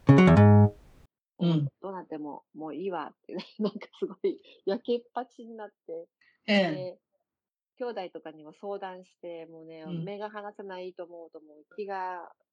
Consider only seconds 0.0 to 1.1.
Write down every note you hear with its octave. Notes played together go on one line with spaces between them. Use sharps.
C#3
F#3
E2
G#2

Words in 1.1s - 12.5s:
うん、どうなってももういいわって、 なんかすごい焼けっぱちになって、ええ、兄弟とかにも相談して、もうね、うん、目が離せないと思うと、もう。気が、